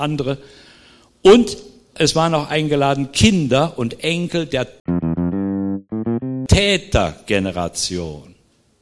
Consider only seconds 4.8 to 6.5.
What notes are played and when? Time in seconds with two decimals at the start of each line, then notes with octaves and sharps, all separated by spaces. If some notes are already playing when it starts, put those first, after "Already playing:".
4.88 F2
5.02 E2
5.17 F2
5.32 G2
5.92 A2
6.06 A#2
6.22 C3